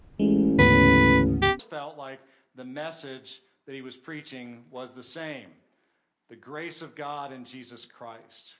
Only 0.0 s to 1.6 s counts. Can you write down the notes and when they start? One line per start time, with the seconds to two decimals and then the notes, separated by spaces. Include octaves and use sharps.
0.19 A1 G#3
0.59 D2 G#2 C#3 B3 C#4 B4
1.42 G4